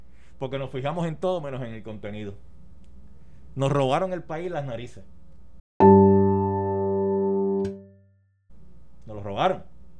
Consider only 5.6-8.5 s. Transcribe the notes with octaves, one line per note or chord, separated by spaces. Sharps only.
G2 A5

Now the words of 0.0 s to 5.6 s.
Porque nos fijamos en todo menos en el contenido. Nos robaron el país en las narices.